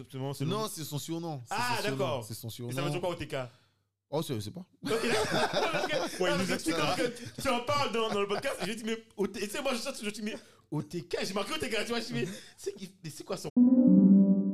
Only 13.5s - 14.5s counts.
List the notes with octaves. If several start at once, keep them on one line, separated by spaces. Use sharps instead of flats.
B3
C4
D4
F#3
G3